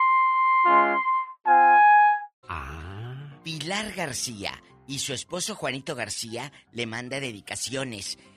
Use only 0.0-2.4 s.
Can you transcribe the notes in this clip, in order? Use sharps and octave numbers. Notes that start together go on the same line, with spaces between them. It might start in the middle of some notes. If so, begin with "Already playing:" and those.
Already playing: C6
G#3 C#4 F4
C4 F4 G#5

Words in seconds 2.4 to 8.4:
Ah. Pilar García y su esposo Juanito García le manda dedicaciones.